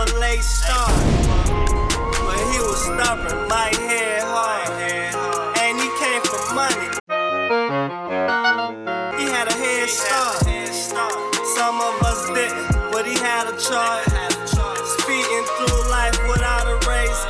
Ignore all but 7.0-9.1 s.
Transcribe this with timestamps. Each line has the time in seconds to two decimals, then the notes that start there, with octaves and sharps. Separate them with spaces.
7.09 F3 D#5
7.29 F#2
7.49 A#3
7.69 C#3
7.87 F3
8.08 F#2
8.27 A#3 F#5
8.44 F#5
8.47 A2
8.56 F5
8.66 A2
8.86 F#3 F5